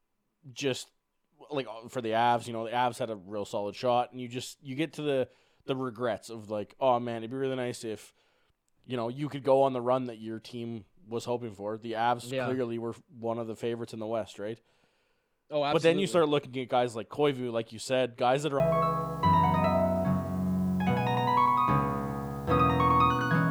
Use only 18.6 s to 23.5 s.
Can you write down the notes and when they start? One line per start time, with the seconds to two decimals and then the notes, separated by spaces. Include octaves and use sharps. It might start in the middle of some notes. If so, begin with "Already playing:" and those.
Already playing: C#2 C#3 E3 E5 G#5
18.72 C#6
18.82 E6
19.23 F#2 E3 B3 B5
19.33 A#5
19.43 F#5
19.54 D#5
19.64 E5
20.05 F#2 C#3 F#3 C#4
20.80 G#5
20.86 B2 G#3 B3 F#5
20.97 G#5
21.07 A#5
21.17 A#5
21.27 B5
21.37 C#6
21.47 C#6
21.57 D#6
21.68 C#2 C#3 G#3 C#4
22.47 E2 B2 A#3 C#4 D#6
22.59 D#6
22.69 A#5
22.80 C#6
22.90 C#6
23.00 D#6
23.10 F#6
23.21 F#6
23.30 E3 G#3 C#4 G#6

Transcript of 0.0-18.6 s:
just like uh, for the Avs, you know, the Avs had a real solid shot, and you just you get to the the regrets of like, oh man, it'd be really nice if you know you could go on the run that your team was hoping for. The Avs Yeah. clearly were one of the favorites in the West, right? oh absolutely. But then you start looking at guys like Koivu, like you said, guys that are